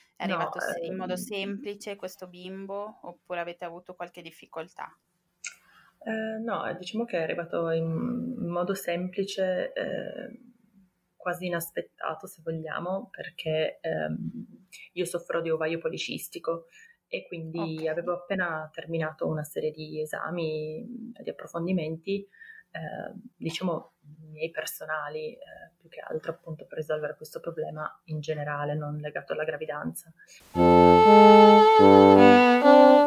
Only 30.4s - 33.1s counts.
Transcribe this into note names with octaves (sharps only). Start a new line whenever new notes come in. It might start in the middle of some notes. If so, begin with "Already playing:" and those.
F2 A4
G#3
G2
B3
C4 D4